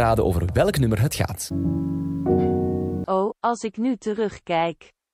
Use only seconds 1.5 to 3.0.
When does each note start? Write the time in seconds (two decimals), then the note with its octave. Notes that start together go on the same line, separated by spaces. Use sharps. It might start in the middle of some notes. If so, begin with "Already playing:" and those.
Already playing: F#1 F#2 E3 C#4 E4
1.64 F#1 F#2 E3
2.26 F#1 E2 D#3 F#3 D#4 F#4
2.89 F#3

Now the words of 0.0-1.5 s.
raden over welk nummer het gaat.